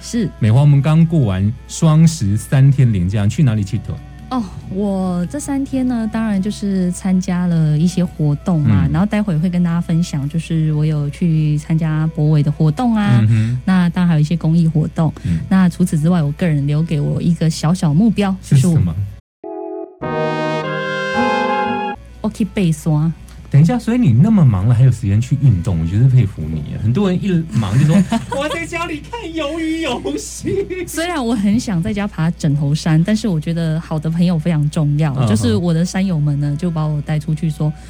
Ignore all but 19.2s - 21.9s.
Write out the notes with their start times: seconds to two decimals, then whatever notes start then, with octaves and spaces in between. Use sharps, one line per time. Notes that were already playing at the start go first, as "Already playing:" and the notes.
19.44 E4 F#4 G#4
20.03 D#3 A#3 B3 D#4 F#4
20.64 G3 C5 F6 G#6
21.15 A3 B3 G#5
21.48 G#5